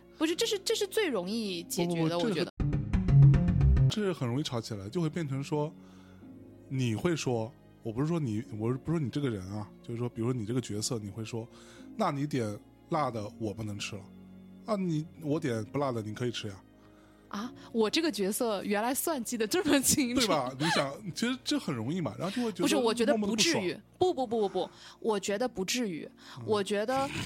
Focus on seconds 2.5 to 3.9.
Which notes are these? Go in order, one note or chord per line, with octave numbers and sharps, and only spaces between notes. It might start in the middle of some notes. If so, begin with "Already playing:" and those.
D3
G#2
F#3
C#3
D#4
F3
F#1
C2
C3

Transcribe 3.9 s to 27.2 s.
这是很容易吵起来，就会变成说，你会说，我不是说你，我不是说你这个人啊，就是说，比如说你这个角色，你会说，那你点辣的我不能吃了，啊，你我点不辣的你可以吃呀，啊，我这个角色原来算计的这么清楚，对吧？你想，其实这很容易嘛，然后就会觉得不是，我觉得不至于，不不不不不，我觉得不至于。我觉得